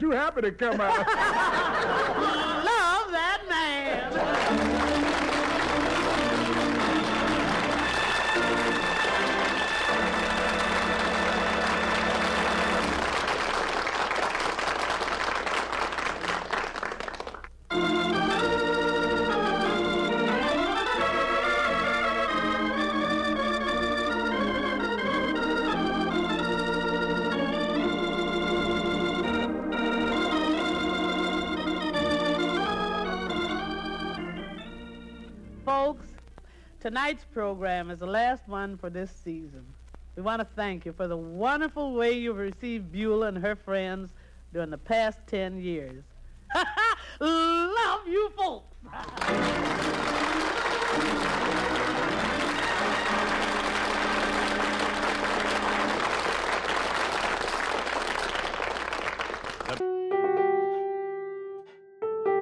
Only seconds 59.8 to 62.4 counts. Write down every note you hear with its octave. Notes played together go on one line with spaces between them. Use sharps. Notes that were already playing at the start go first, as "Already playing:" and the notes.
Already playing: F#4
G4
F#4
G4
A4
G4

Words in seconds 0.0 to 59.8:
too happy to come out. Tonight's program is the last one for this season. We want to thank you for the wonderful way you've received Beulah and her friends during the past 10 years. Love you folks. The